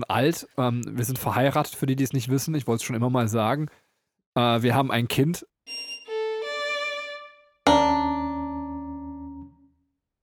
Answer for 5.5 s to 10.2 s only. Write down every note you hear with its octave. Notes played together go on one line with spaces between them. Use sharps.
F7
A4
D5
D#2 C#4 D4 A#5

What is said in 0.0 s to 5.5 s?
alt. Ähm, wir sind verheiratet, für die, die es nicht wissen. Ich wollte es schon immer mal sagen. Äh, wir haben ein Kind.